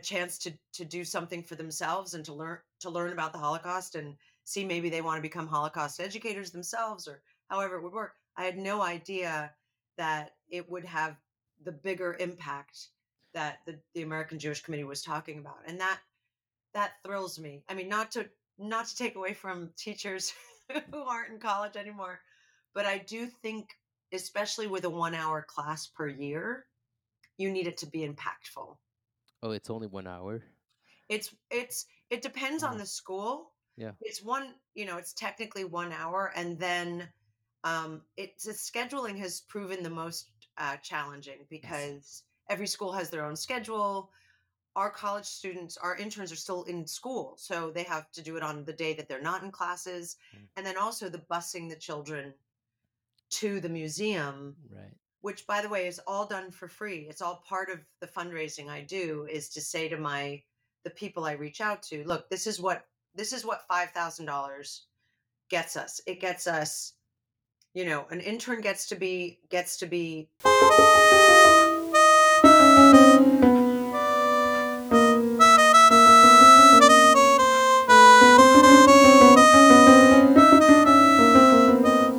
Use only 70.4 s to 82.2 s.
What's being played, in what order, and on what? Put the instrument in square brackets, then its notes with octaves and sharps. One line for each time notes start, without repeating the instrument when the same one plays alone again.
[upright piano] G#4 [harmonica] C5
[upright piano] A4
[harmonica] D#5
[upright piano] A4
G#4
G4
F4
E4
[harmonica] D#5
[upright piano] D#4 [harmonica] E5
[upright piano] C#4
C#4
[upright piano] C4 [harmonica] D#5
[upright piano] B3
[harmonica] D5
[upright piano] A#3 [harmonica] D#5
[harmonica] E5
D#5
E5
[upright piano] A#3 [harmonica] E5
[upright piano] A#3
B3
C4
C#4
A#3
[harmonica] D5
D#5
C#5
C5
[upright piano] A3 [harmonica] B4
[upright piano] B3
[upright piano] C4 [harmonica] C5
[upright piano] D4
[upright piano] C#4 [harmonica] C5
[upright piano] D4
[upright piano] C#4 [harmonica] C#5
[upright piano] C4
B3
[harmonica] D#5
[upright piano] C#4
B3
C4
C#4
[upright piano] D#4 [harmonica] E5
[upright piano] D#4
[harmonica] D#5
[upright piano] D4
[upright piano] C#4 [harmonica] E5
[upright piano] A#3
C4
A#3
B3
[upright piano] C4 [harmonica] D#5